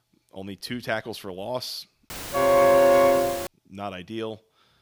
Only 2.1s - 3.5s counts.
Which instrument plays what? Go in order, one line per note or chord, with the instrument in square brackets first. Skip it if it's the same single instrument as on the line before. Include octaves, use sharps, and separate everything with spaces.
[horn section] C3 F4 C#5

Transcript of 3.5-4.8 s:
not ideal.